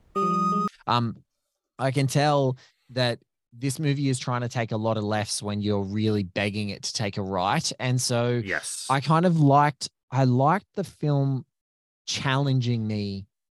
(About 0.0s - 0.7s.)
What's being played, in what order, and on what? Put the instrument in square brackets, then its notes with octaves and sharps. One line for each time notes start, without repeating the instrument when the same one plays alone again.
[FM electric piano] G3 [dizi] D#6
[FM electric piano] F3
G3
G#3